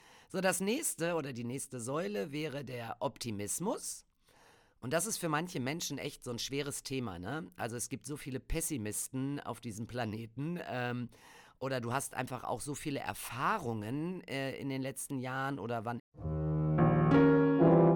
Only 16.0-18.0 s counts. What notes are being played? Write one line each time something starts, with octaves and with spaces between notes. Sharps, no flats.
D#2
A#1
C#4 A#4
C3 E3 G3 F4